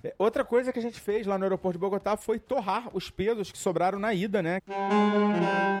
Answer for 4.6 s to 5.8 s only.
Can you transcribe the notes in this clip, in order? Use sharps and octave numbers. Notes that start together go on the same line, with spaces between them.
G3
G#3
G#3
F3
G3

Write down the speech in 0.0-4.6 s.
É, outra coisa que a gente fez lá no aeroporto de Bogotá foi torrar os pesos que sobraram na ida, né?